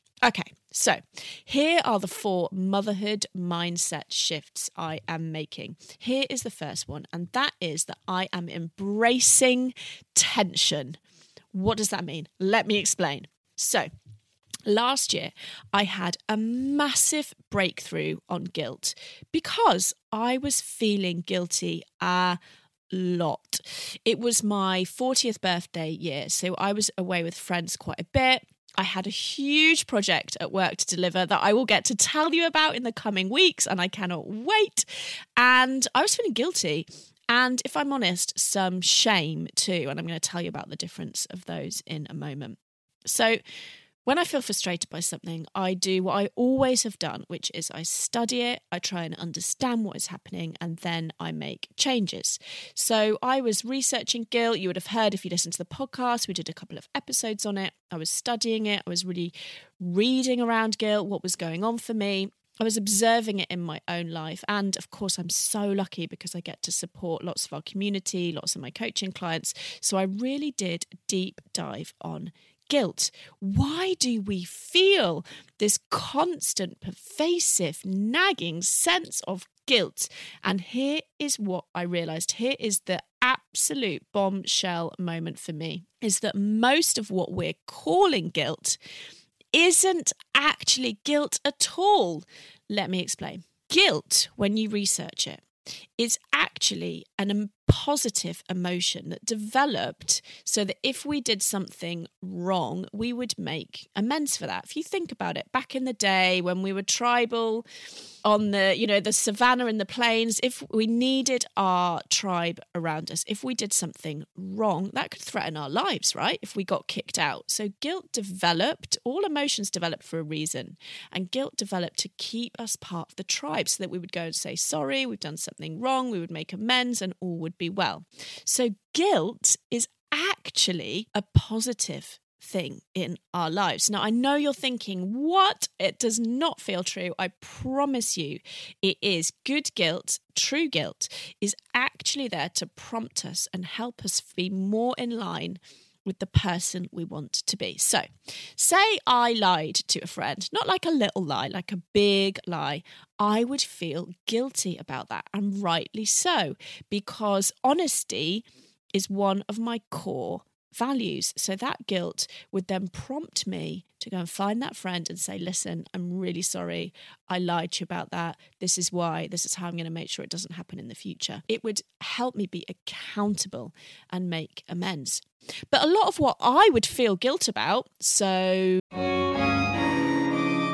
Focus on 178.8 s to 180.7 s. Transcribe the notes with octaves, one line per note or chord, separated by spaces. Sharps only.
F#2 F#3 C#4 F#4
D2 G2 C#4 F5 G#5 D#6
C#3 F3 C#4 D4 E4 B4 A#5
D#5 D6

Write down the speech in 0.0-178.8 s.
Okay, so here are the four motherhood mindset shifts I am making. Here is the first one, and that is that I am embracing tension. What does that mean? Let me explain. So, Last year, I had a massive breakthrough on guilt because I was feeling guilty a lot. It was my 40th birthday year, so I was away with friends quite a bit. I had a huge project at work to deliver that I will get to tell you about in the coming weeks, and I cannot wait. And I was feeling guilty. And if I'm honest, some shame too. And I'm going to tell you about the difference of those in a moment. So, when I feel frustrated by something, I do what I always have done, which is I study it, I try and understand what is happening, and then I make changes. So I was researching guilt. You would have heard if you listened to the podcast, we did a couple of episodes on it. I was studying it, I was really reading around guilt, what was going on for me. I was observing it in my own life. And of course, I'm so lucky because I get to support lots of our community, lots of my coaching clients. So I really did a deep dive on guilt. Why do we feel this constant, pervasive, nagging sense of guilt? And here is what I realized. Here is the absolute bombshell moment for me is that most of what we're calling guilt isn't actually guilt at all. Let me explain. Guilt, when you research it, is actually an positive emotion that developed so that if we did something wrong, we would make amends for that. If you think about it, back in the day when we were tribal on the, you know, the savannah and the plains, if we needed our tribe around us, if we did something wrong, that could threaten our lives, right? If we got kicked out. So guilt developed, all emotions developed for a reason. And guilt developed to keep us part of the tribe so that we would go and say, sorry, we've done something wrong, we would make amends, and all would be well. So guilt is actually a positive thing in our lives. Now, I know you're thinking, what? It does not feel true. I promise you, it is. Good guilt, true guilt, is actually there to prompt us and help us be more in line with the person we want to be. So, say I lied to a friend, not like a little lie, like a big lie. I would feel guilty about that, and rightly so, because honesty is one of my core values. So that guilt would then prompt me to go and find that friend and say, listen, I'm really sorry. I lied to you about that. This is why. This is how I'm going to make sure it doesn't happen in the future. It would help me be accountable and make amends. But a lot of what I would feel guilt about, so